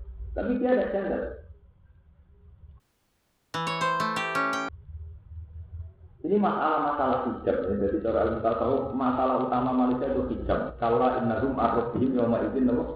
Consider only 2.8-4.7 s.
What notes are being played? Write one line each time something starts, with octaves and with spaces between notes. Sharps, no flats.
E3
C#5
C5
A3
G4
C#4
G5